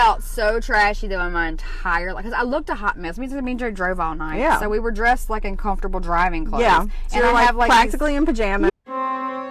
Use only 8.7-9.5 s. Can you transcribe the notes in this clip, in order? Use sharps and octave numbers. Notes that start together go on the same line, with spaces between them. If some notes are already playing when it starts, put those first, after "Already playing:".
C4 C#5